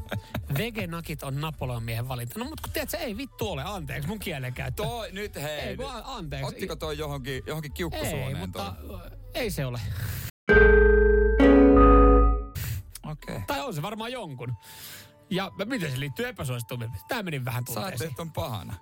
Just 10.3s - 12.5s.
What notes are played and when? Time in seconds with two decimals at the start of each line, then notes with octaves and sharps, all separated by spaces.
10.49 A1 G#3 A4 G6
11.40 G#3 B3 C#4
11.74 G#1 D#6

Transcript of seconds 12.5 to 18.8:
Okei. Okay. Tai on se varmaan jonkun. Ja miten se liittyy epäsuosittuun mielipiteeseen? Tämä meni vähän Sä tunteisiin. ajattelit, on pahana.